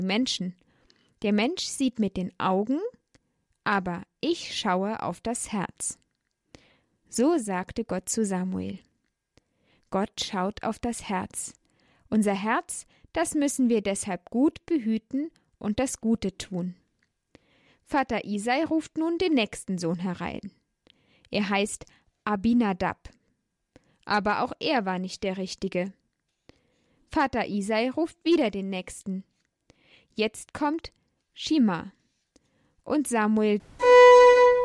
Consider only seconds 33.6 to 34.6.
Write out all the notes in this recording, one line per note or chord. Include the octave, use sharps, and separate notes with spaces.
B4